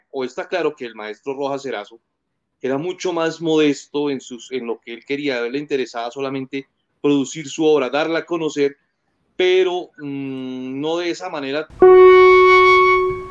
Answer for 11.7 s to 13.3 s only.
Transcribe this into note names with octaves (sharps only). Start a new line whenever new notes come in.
F#4 C#6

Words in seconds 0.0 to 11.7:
o está claro que el maestro Rojas Cerazo era mucho más modesto en, sus, en lo que él quería, le interesaba solamente producir su obra, darla a conocer, pero mmm, no de esa manera